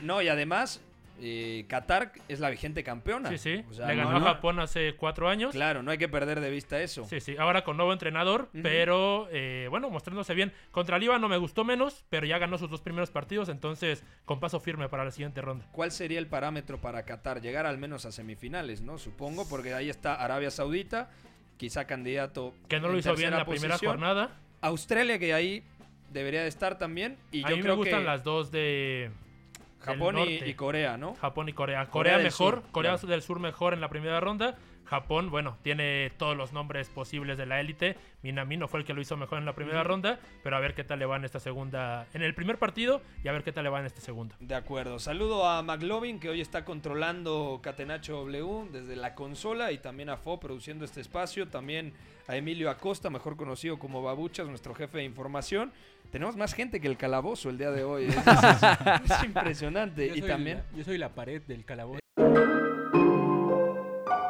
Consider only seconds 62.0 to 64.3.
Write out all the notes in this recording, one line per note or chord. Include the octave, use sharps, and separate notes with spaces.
D#3 A#3 B3 C#4 D#4 A#4
D#6 E6 G6 B6
D3 F3 G3 C6 D#7
C5
F#5 D6